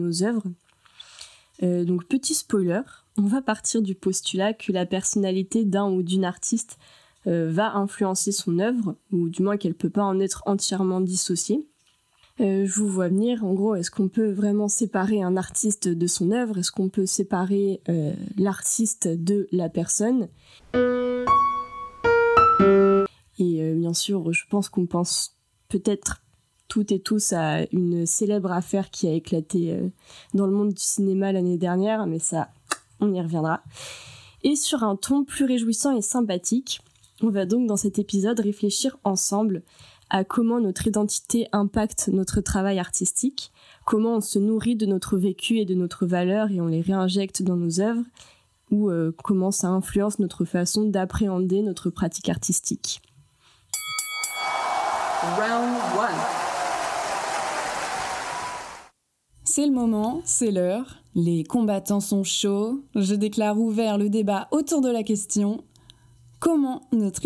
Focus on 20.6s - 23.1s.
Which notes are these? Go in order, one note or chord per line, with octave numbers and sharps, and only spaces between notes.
B3
C#6
A#4
E6
G3